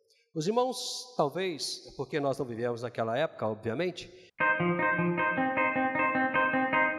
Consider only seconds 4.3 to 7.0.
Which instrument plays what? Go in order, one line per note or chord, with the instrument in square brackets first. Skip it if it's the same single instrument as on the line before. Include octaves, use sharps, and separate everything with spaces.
[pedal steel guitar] D#4 C5
F3
D#4 C5
F3
D#4 C5
C4
D#4 C5
C4
D#4 C5
C4
D#4 C5
C4
D#4 C5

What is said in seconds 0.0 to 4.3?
Os irmãos, talvez, porque nós não vivemos naquela época, obviamente,